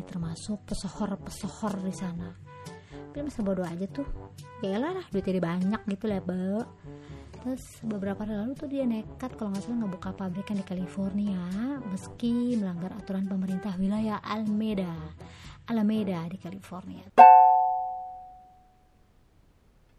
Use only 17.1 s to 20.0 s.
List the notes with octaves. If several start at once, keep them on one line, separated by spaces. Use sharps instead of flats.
C5 F#5 A5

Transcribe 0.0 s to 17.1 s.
termasuk pesohor-pesohor di sana. Tapi masa bodoh aja tuh. Ya lah duitnya banyak gitu lah terus beberapa hari lalu tuh dia nekat kalau nggak salah ngebuka pabrikan di California meski melanggar aturan pemerintah wilayah Alameda Alameda di California.